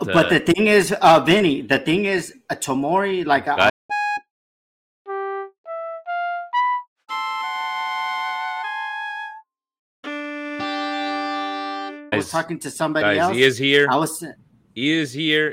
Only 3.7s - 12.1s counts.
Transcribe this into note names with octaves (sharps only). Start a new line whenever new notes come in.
G#5
G4
E5
F5
B5
A5 C6 E6
F#5
G#5
D4
G4